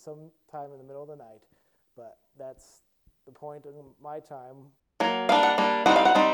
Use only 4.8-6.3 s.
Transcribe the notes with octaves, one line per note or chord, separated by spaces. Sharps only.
F#3 A#3
G3 A#3 D4 F5
F#5
G3 A#3 D4
G3 C4 D#4 F#5
F5
F#5
G3 C4 D#4